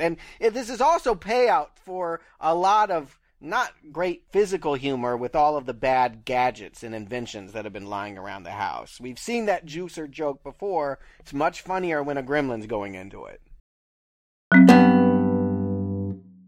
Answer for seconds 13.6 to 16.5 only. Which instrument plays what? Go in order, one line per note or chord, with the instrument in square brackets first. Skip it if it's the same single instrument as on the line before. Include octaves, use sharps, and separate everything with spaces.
[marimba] F#3 C4
[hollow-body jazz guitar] G2 B3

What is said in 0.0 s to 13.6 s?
And this is also payout for a lot of not great physical humor with all of the bad gadgets and inventions that have been lying around the house. We've seen that juicer joke before. It's much funnier when a gremlin's going into it.